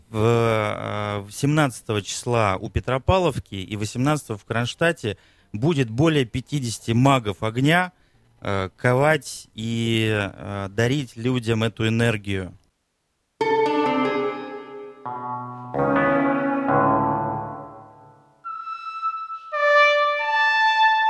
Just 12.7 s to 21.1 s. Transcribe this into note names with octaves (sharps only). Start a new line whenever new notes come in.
A4
D4
C4
G#4
B2
C#2 D#3 C#4
B3 E4
C#2 A2 D3
E6
D5
A5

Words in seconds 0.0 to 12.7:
В, э, в 17 числа у Петропавловки и 18 в Кронштадте будет более 50 магов огня э, ковать и э, дарить людям эту энергию.